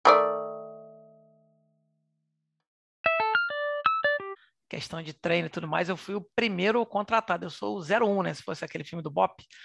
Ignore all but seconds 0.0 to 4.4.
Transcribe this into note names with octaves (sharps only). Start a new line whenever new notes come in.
D#3 A3 D5
E5
A4
F6
D5
E6
D5
G4